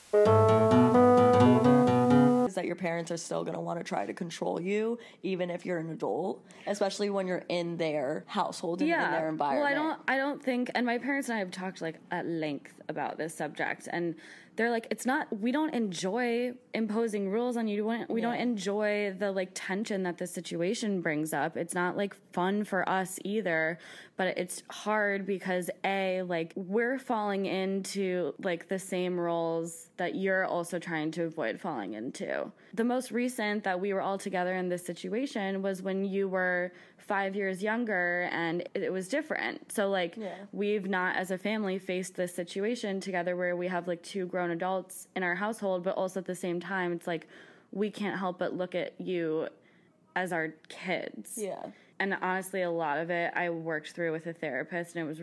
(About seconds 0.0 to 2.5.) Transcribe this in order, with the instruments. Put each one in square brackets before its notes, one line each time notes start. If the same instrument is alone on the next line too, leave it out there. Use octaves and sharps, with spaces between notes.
[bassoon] G#3
[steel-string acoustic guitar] G#2 [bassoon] A3
[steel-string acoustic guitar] A2
[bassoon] A3
[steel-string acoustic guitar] B2
[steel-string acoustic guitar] G#2 [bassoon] B3
[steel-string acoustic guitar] A2
A2
B2
[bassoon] G#3
A3
[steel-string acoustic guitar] C#3 [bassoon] B3
[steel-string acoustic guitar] B2
C#3